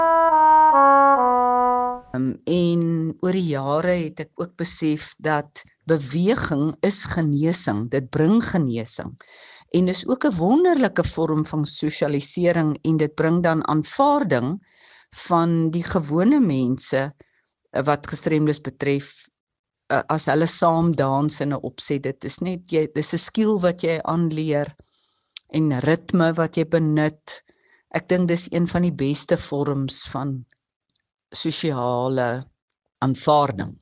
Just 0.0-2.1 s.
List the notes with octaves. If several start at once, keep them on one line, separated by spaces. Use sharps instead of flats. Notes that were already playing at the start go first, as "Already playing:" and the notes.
Already playing: E4
D#4
C#4
B3